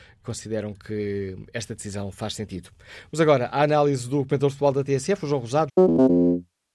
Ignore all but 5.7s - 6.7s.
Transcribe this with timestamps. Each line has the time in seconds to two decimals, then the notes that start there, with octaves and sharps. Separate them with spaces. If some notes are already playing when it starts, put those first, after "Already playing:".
5.77 F#3
5.88 E2
5.98 C3
6.08 F2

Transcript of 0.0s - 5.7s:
consideram que esta decisão faz sentido. Vamos agora à análise do comentador de futebol da TSF, o João Rosado.